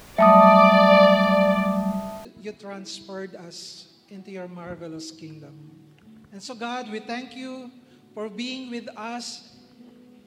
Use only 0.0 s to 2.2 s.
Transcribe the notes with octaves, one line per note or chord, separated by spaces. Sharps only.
F#3 G3 A3 D5 E5 A5 D#6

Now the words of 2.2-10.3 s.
you transferred us into your marvelous kingdom. And so God, we thank you for being with us